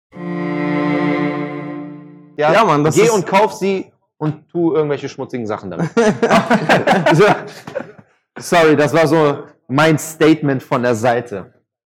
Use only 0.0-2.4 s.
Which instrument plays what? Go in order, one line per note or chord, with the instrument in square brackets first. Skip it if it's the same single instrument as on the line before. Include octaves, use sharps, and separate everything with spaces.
[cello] D3 F3